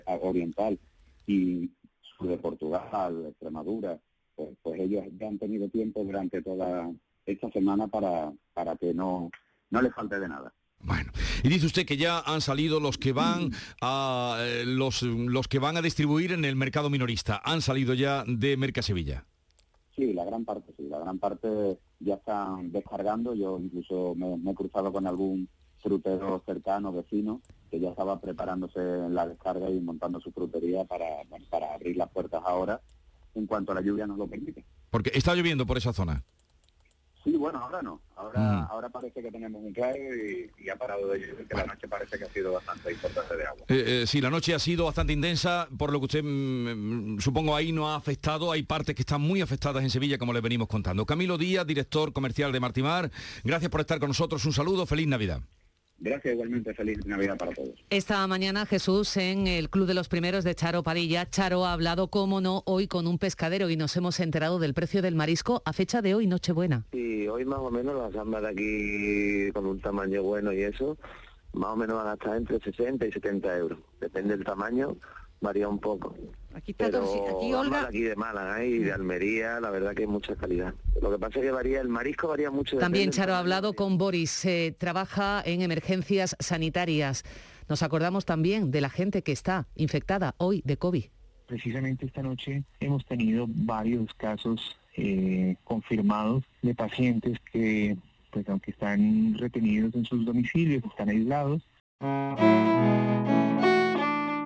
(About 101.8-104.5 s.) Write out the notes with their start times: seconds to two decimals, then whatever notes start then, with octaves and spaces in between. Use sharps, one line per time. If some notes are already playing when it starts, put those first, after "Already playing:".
102.02 C#3
102.38 A2 F#3 E4
102.74 B2 G#3
103.26 E3 A3 C#4
103.60 F#4
103.98 D4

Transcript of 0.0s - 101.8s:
oriental y de Portugal, Extremadura, pues, pues ellos ya han tenido tiempo durante toda esta semana para, para que no, no les falte de nada. Y dice usted que ya han salido los que van a eh, los, los que van a distribuir en el mercado minorista. Han salido ya de Merca Sevilla. Sí, la gran parte, sí, la gran parte ya están descargando. Yo incluso me, me he cruzado con algún frutero cercano, vecino, que ya estaba preparándose en la descarga y montando su frutería para, bueno, para abrir las puertas ahora, en cuanto la lluvia nos lo permite. Porque está lloviendo por esa zona. Sí, bueno, ahora no. Ahora, ahora parece que tenemos un claro y, y ha parado de llover, que la noche parece que ha sido bastante importante de agua. Eh, eh, sí, la noche ha sido bastante intensa, por lo que usted mm, mm, supongo ahí no ha afectado. Hay partes que están muy afectadas en Sevilla, como le venimos contando. Camilo Díaz, director comercial de Martimar, gracias por estar con nosotros. Un saludo, feliz Navidad. Gracias, igualmente, feliz Navidad para todos. Esta mañana Jesús en el Club de los Primeros de Charo Padilla. Charo ha hablado, como no, hoy con un pescadero y nos hemos enterado del precio del marisco a fecha de hoy, Nochebuena. Sí, hoy más o menos las gambas de aquí con un tamaño bueno y eso, más o menos van a estar entre 60 y 70 euros. Depende del tamaño, varía un poco. Aquí está Pero aquí Olga. de aquí de Málaga ¿eh? y de Almería, la verdad que hay mucha calidad. Lo que pasa es que varía, el marisco varía mucho. También Charo ha hablado con Boris, eh, trabaja en emergencias sanitarias. Nos acordamos también de la gente que está infectada hoy de COVID. Precisamente esta noche hemos tenido varios casos eh, confirmados de pacientes que, pues aunque están retenidos en sus domicilios, están aislados,